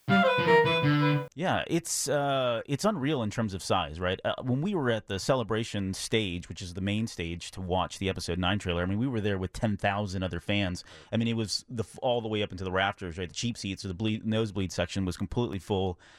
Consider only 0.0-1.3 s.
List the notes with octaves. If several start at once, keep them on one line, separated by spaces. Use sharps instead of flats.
G3 F5
C5
B4
F3
E3 A#4
E3 B4
D3
B4